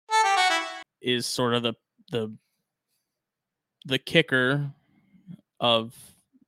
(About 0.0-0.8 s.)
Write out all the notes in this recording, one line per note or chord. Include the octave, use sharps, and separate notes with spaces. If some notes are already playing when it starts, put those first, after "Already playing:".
A4
G4
F#4
E4